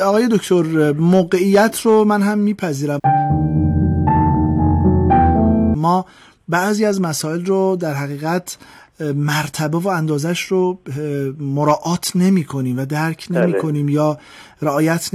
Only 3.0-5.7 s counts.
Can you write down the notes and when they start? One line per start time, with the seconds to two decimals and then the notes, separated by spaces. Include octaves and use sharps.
3.04 D3 G5
3.30 D#2
3.56 F1
3.81 F#3
4.07 D#2 A5
4.33 D#2
4.58 F1 G#5
4.84 F#3
5.10 E2 G5
5.35 A3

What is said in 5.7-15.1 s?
ما بعضی از مسائل رو در حقیقت مرتبه و اندازش رو مراعات نمی کنیم و درک نمی کنیم یا رعایت